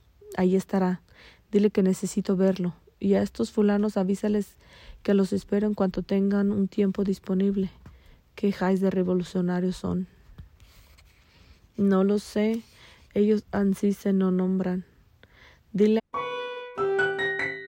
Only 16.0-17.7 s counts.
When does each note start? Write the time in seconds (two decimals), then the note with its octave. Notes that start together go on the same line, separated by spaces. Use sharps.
16.14 B4 C#6
16.77 G4 E6
16.99 F#6
17.19 A#6
17.39 B6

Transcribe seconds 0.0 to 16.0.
Ahí estará. Dile que necesito verlo. Y a estos fulanos avísales que los espero en cuanto tengan un tiempo disponible. ¿Qué jais de revolucionarios son? No lo sé. Ellos ansí se no nombran. Dile